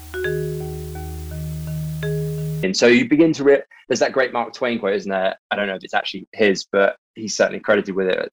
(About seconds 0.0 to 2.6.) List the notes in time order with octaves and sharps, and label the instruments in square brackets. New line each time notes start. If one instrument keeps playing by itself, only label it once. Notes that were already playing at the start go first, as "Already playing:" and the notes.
Already playing: [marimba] D#2
F#4
D#3 G#4
D#2
D#2
D#3
D#3
D#3 G#4
D#3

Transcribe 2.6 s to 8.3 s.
And so you begin to re- there's that great Mark Twain quote, isn't there? I don't know if it's actually his, but he's certainly credited with it.